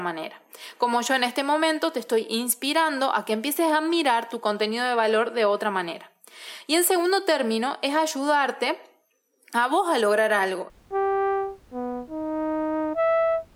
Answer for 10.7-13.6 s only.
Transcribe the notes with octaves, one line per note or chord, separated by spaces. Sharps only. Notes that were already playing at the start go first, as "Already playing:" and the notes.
G4
B3
D#4
E5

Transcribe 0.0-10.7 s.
manera. Como yo en este momento te estoy inspirando a que empieces a mirar tu contenido de valor de otra manera. Y en segundo término, es ayudarte a vos a lograr algo.